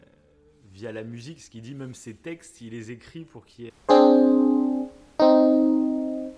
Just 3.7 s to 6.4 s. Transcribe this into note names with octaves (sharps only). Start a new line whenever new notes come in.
C4 D4 G#4 C5
C4 D#4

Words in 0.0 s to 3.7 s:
via la musique, ce qu'il dit, même ses textes, il les écrit pour qu'il y